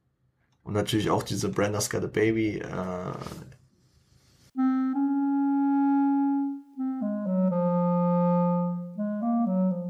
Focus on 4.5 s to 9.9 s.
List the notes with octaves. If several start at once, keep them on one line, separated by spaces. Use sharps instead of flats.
C4
C#4
C4
G#3
F#3
F3
G#3
A#3
F#3
F3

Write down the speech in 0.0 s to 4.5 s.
Und natürlich auch diese Brenda's Got a Baby, äh,